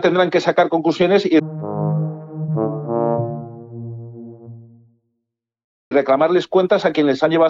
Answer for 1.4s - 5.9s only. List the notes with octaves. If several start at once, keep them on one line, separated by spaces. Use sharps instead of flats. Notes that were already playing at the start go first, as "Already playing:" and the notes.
Already playing: D#3
G#2
D#3
A2 D3
A#2
A#2